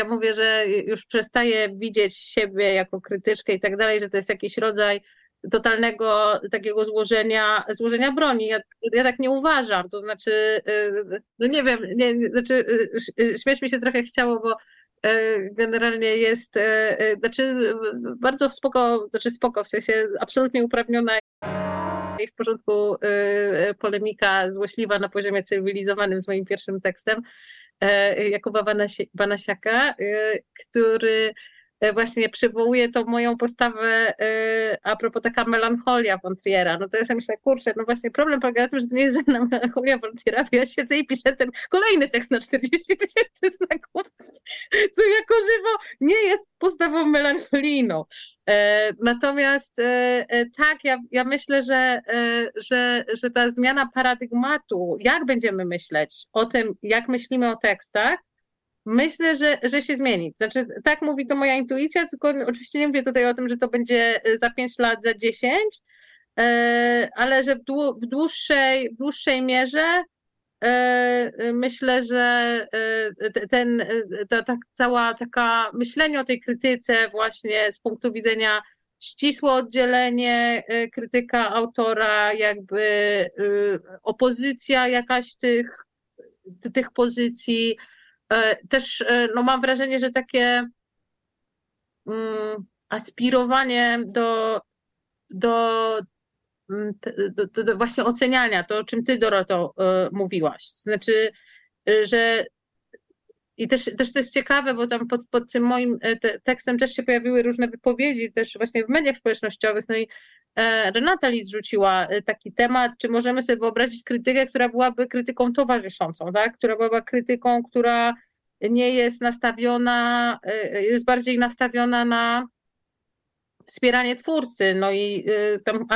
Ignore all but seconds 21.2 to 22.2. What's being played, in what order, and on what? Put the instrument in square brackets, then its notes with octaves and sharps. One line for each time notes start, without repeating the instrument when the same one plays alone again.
[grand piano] G1 F#2 D3 F#3 [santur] D#4
[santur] D#4
D4
E4
D#4 F4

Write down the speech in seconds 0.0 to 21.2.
ja mówię, że już przestaję widzieć siebie jako krytyczkę i tak dalej, że to jest jakiś rodzaj totalnego takiego złożenia, złożenia broni. Ja, ja tak nie uważam, to znaczy, no nie wiem, nie, znaczy, śmiać mi się trochę chciało, bo generalnie jest, znaczy bardzo spoko, znaczy spoko, w sensie absolutnie uprawniona